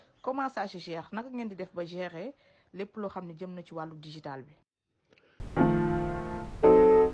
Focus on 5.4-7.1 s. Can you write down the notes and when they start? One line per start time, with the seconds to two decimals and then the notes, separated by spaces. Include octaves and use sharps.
5.57 D#3 F3 A3
6.63 F#3 C4 D#4 A4